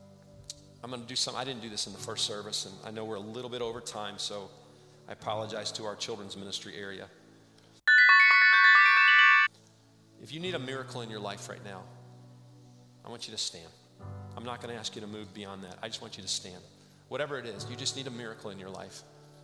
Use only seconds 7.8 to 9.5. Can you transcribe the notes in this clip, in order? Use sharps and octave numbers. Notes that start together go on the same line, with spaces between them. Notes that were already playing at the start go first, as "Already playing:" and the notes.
F#6 A6
B6
C#6 A6
C#7
C#6 B6
A6
F#6 G6
A6
D6 B6
D7
G6 E7
F#7
G6 F#7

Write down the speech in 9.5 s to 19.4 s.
If you need a miracle in your life right now, I want you to stand. I'm not going to ask you to move beyond that. I just want you to stand. Whatever it is, you just need a miracle in your life.